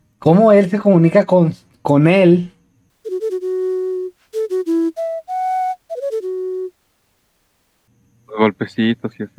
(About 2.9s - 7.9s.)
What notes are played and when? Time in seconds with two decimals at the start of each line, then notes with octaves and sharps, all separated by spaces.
3.05 A4
3.10 F#4
3.21 A4
3.31 F#4
3.41 F#4
4.34 A4
4.50 F#4
4.66 E4
4.97 E5
5.28 F#5
5.90 E5
5.96 B4
6.01 C#5
6.11 A4
6.22 F#4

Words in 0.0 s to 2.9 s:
Cómo él se comunica con, con él